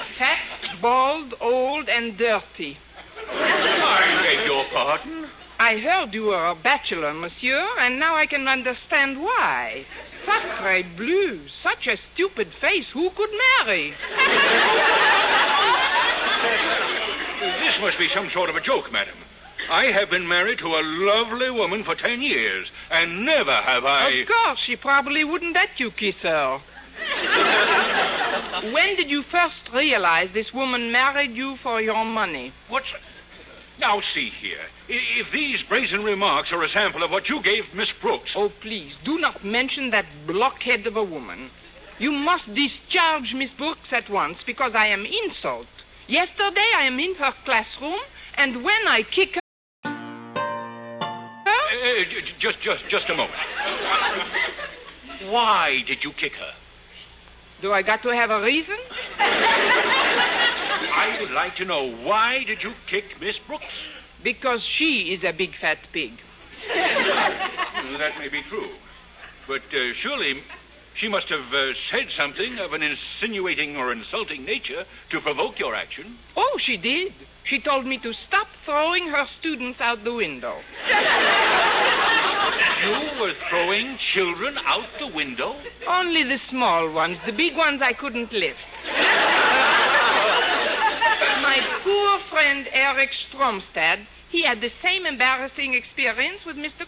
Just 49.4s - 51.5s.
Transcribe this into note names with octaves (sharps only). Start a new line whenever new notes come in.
A#2 D4
C5 D5 A#5
D5 F5 A5